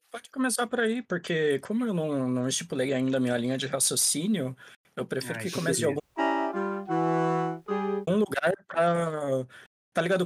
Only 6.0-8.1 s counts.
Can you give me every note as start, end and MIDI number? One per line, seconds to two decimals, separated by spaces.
6.17 6.48 61
6.17 6.48 64
6.17 6.48 67
6.17 6.48 74
6.17 6.48 76
6.17 6.48 82
6.53 6.81 55
6.53 6.81 65
6.87 7.54 52
6.87 7.54 66
6.87 7.54 78
7.68 7.98 55
7.68 7.98 68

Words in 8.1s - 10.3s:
algum lugar pra. Tá ligado?